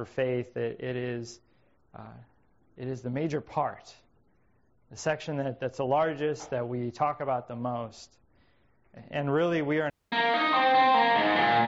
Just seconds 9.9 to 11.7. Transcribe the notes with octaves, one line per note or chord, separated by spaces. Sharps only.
A#3
D#4
C4
C4
A#3
G#2
A#2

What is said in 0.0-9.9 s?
faith, it, it is uh, it is the major part, the section that, that's the largest, that we talk about the most. And really, we are